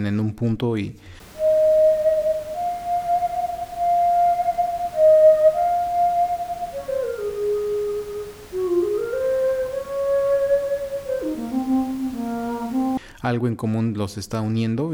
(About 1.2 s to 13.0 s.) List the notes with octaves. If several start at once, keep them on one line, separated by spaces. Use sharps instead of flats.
D#5
F5
F5
D#5
F5
C#5
C5
A#4
G#4
G#4
F#4
F4
G#4
A#4
C5
C#5
C#5
C5
D#4
A#3
C4
C4
C4
A#3
C4